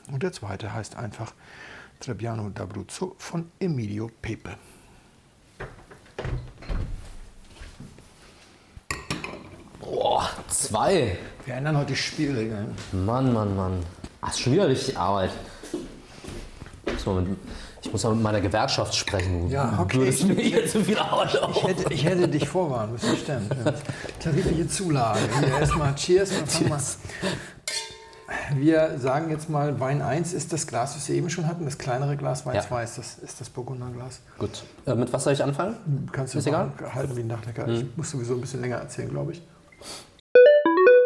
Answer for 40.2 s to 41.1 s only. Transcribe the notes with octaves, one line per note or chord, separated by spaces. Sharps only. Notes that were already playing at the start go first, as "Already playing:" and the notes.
B4
D5
E4
F#4
B4